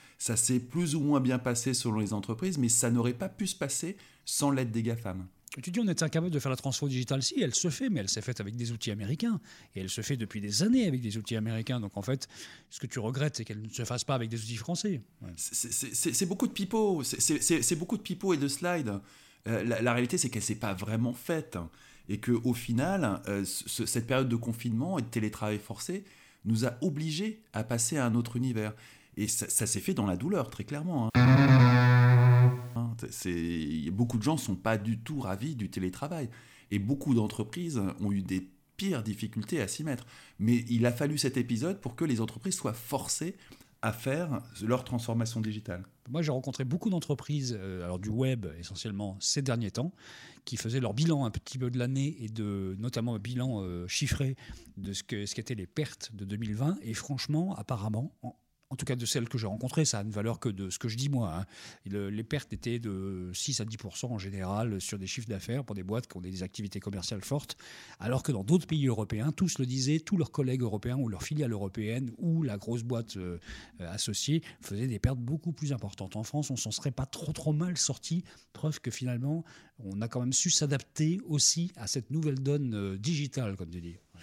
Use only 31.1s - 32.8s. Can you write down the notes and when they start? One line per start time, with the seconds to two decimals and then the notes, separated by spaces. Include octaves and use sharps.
31.16 B2
31.27 C3
31.37 C#3
31.48 C3
31.59 B2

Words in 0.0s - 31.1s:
Ça s'est plus ou moins bien passé selon les entreprises, mais ça n'aurait pas pu se passer sans l'aide des GAFAM. Tu dis on est incapable de faire la transfo digitale. Si, elle se fait, mais elle s'est faite avec des outils américains. Et elle se fait depuis des années avec des outils américains. Donc en fait, ce que tu regrettes, c'est qu'elle ne se fasse pas avec des outils français. C'est beaucoup de pipeaux. C'est beaucoup de pipeaux et de slides. Euh, la, réalité, c'est qu'elle ne s'est pas vraiment faite. Et qu'au final, euh, cette période de confinement et de télétravail forcé nous a obligés à passer à un autre univers. Et ça, s'est fait dans la douleur, très clairement.